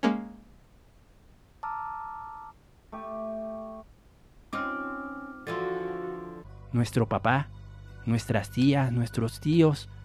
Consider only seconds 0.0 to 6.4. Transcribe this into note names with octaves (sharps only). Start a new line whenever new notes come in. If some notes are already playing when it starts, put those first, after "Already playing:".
G#3 A#3 C#4
A5 A#5 D6 E6 F6
A3 G4
C4 C#4 D#4 F4 D6 F6
D3 E3 F3 F4 F#4 C6 A6